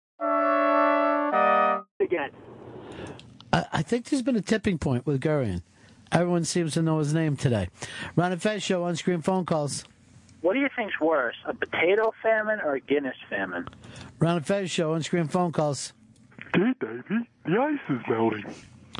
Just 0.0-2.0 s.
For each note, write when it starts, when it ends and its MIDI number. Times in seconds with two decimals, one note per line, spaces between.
0.22 1.26 62
0.22 1.26 73
0.22 1.26 76
1.32 1.75 55
1.32 1.75 58
1.32 1.75 74
1.32 1.75 75
1.32 1.75 78
1.32 1.75 87